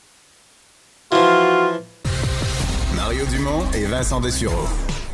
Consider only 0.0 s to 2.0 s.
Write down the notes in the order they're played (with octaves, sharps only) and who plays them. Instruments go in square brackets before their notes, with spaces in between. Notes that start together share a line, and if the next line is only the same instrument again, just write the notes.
[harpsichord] E3 F3 [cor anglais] F4 [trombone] F#4